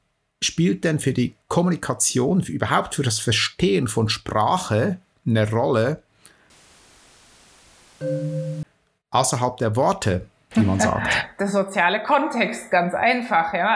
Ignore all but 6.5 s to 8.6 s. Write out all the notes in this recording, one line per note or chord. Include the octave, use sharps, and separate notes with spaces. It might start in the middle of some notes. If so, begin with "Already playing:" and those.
D3 D#3 D4 C5